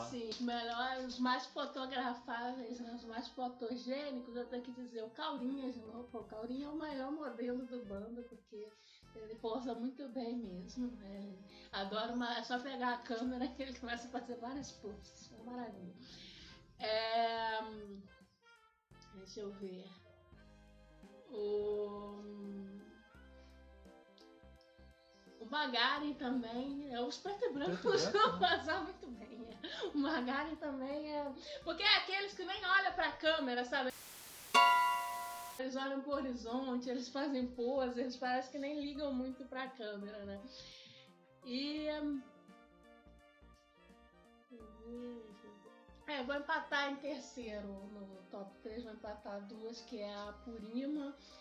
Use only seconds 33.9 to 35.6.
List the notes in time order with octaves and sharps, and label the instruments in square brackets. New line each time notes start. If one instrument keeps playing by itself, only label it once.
[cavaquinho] C#5 F5 B5